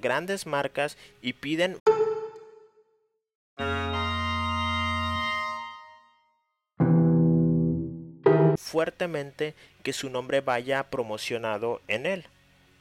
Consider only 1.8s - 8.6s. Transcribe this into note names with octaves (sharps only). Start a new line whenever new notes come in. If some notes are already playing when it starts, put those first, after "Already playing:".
A4
F2 C#3 A#3
D#5 A#5 C6
E2 C3 E3
D#3 E3 E4 G4 G#4 A#4